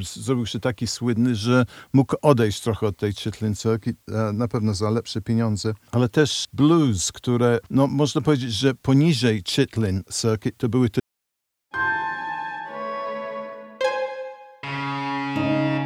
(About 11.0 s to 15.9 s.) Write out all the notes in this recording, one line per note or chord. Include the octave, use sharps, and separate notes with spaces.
G#5 A5 C6 G6
A3 B4 C#5
C5 G#5
C#3
D#4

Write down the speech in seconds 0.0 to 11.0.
zrobił się taki słynny, że mógł odejść trochę od tej Chitlin Circuit, e, na pewno za lepsze pieniądze, ale też blues, które, no można powiedzieć, że poniżej Chitlin Circuit to były te